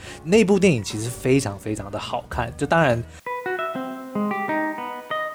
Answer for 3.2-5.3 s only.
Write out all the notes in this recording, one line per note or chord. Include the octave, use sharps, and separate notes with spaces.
B4
F#4
E5
C4
G#3
G4
D#4
B3
D#5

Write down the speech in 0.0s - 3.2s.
那部电影其实非常非常的好看，就当然